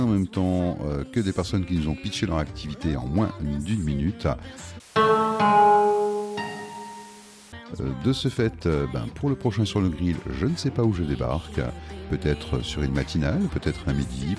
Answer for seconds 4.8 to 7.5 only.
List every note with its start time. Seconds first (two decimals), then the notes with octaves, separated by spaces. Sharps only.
4.96 A3
5.39 G#3
6.37 A#5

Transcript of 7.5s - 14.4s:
de ce fait, ben, pour le prochain sur le grill, je ne sais pas où je débarque. Peut-être sur une matinale, peut-être un midi,